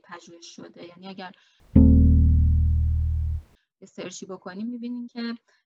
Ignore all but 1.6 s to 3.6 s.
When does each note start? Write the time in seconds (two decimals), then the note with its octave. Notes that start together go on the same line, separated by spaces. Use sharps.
1.75 D#1 A3 C4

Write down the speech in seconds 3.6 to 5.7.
یه سرچی بکنیم می‌بینیم که